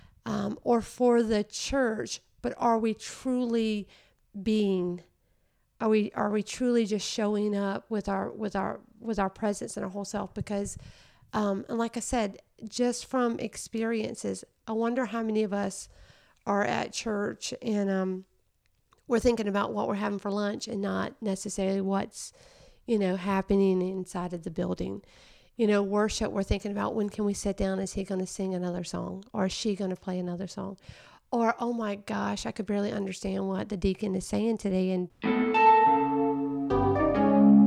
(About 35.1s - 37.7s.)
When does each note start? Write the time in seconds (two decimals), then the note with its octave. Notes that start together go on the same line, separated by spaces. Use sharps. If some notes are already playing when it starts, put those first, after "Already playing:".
35.24 A2 B3 A4
35.54 A4 A#4 A5
35.86 C#3
36.70 G1 B3 G4
36.95 D#4 D5
37.15 G#3 C#4